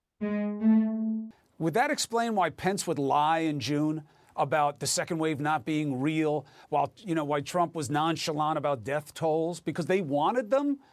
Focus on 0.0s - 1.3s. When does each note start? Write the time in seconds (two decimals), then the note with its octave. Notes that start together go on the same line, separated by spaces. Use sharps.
0.22 G#3
0.62 A3